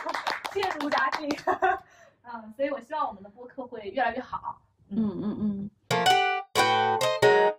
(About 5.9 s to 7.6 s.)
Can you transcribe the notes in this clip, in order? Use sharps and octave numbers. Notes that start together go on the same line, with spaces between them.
F3 A3 A#3
G4 F#5
A2 F#4 B4 G5
C5 D#5
D#3 F#3 G#3 D#4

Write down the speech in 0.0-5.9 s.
渐入佳境，嗯，所以我希望我们的播客会越来越好。嗯。嗯嗯，